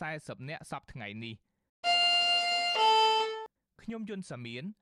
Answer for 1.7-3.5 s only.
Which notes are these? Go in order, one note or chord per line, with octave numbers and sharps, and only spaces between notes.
F5
A4